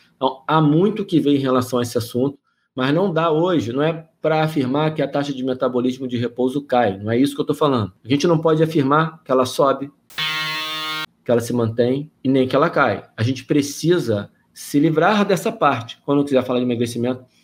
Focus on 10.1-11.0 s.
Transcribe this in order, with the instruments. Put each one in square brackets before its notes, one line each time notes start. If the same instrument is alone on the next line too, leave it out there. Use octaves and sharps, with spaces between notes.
[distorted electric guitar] D#3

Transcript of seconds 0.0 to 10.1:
então, há muito que ver em relação a esse assunto, mas não dá hoje, não é para afirmar que a taxa de metabolismo de repouso cai, não é isso que eu estou falando. A gente não pode afirmar que ela sobe,